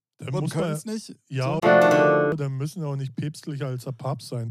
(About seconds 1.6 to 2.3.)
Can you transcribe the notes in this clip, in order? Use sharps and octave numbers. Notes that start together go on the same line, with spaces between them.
C3 F3 A3 D4 F#4
D#3
D3